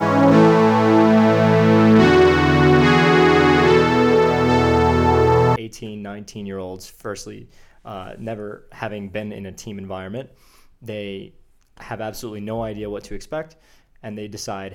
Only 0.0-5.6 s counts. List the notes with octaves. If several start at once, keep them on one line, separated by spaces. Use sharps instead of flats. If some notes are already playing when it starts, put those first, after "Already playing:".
Already playing: G#2 E3 C#4
A2 E3 A3
E2 D3 F#4
G#4
E2 B2 A4
A4